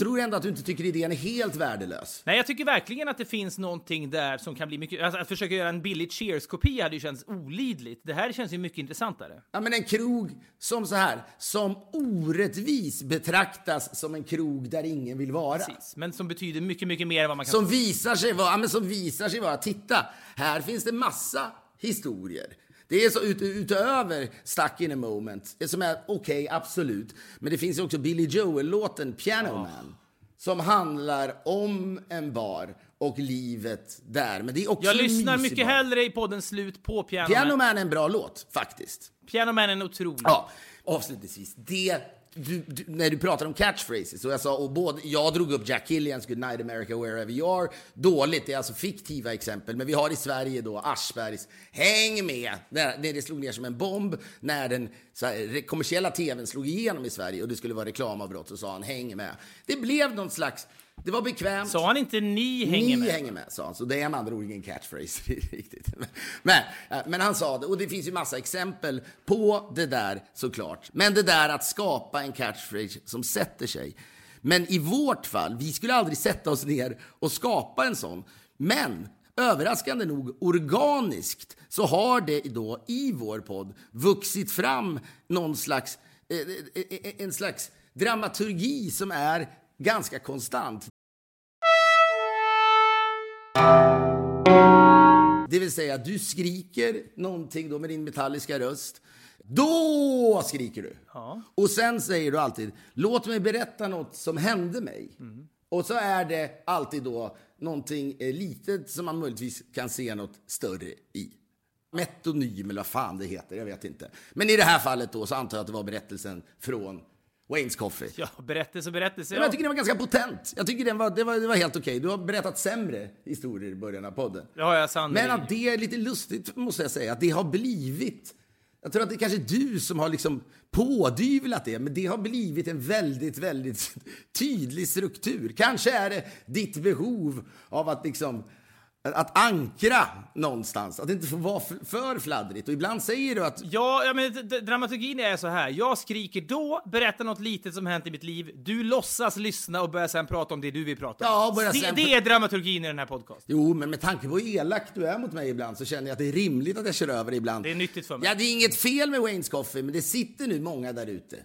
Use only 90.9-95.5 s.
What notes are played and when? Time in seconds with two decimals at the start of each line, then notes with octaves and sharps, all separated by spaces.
91.64 E5
92.11 A4
93.55 E2 C3
94.46 F#3 C#4 D#4